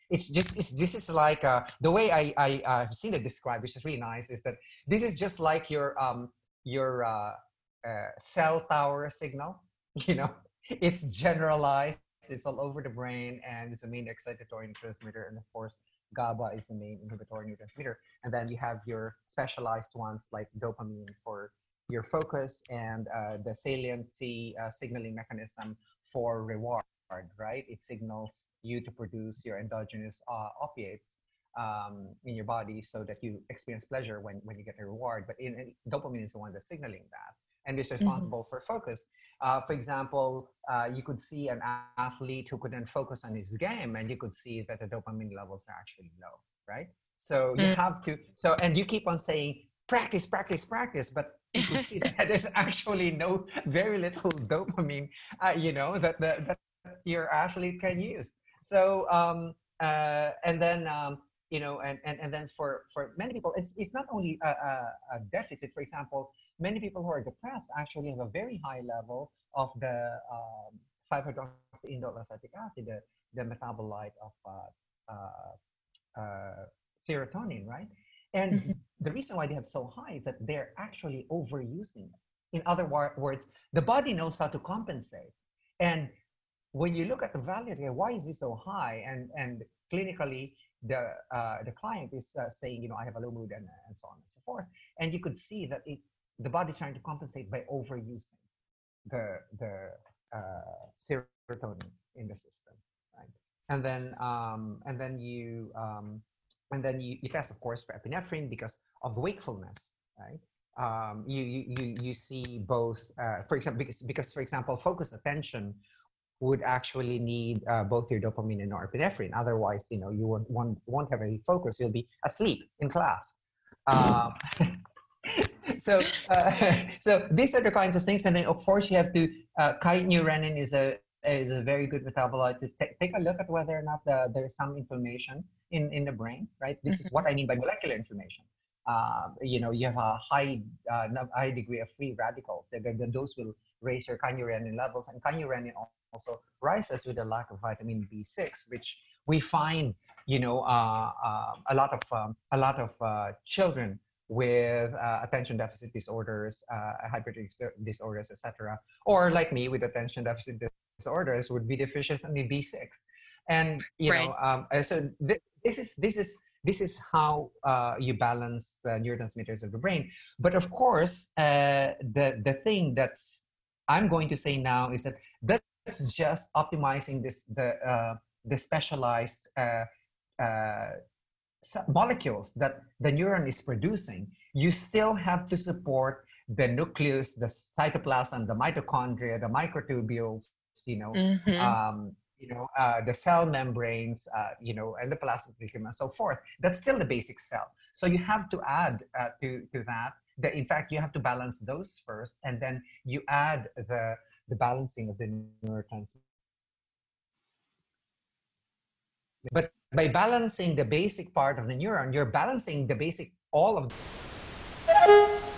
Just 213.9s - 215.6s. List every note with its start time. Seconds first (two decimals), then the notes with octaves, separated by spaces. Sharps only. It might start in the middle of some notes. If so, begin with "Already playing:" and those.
214.88 E5
214.94 G#5
215.01 F5
215.07 G#4